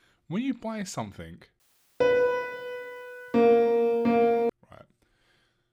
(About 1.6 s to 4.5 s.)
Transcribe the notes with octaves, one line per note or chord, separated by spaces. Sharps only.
B4
A#3
A#3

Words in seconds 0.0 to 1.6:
when you buy something,